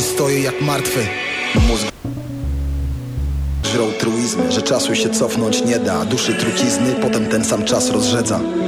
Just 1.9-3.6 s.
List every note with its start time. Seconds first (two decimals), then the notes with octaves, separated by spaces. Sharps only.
2.04 B2 C#4
2.17 D4
2.29 C#4
2.42 C#2
2.80 B2
3.17 C#2